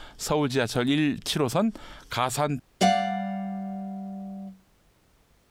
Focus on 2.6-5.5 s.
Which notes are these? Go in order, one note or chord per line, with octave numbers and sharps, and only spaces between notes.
G3 D5 F5 F#5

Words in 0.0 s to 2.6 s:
서울 지하철 1, 7호선 가산